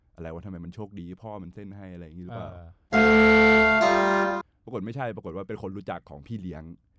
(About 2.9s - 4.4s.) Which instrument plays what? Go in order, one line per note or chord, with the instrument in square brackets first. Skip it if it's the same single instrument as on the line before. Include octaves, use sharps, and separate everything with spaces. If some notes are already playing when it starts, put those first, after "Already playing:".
[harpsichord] D2 [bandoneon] A3 F5
[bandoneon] G3 F4 [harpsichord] D#4